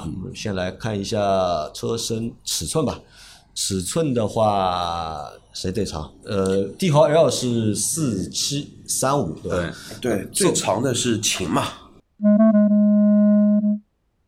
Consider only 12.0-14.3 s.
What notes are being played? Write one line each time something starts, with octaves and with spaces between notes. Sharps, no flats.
G#3
A3
G#3
G#3
G#3